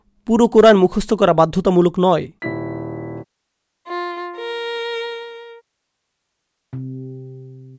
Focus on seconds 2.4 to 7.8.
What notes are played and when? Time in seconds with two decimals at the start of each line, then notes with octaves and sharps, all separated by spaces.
2.42 D#1 E4 B6
3.87 F4
4.37 A#4
6.73 C3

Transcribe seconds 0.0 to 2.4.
পুরো কোরআন মুখস্থ করা বাধ্যতামূলক নয়।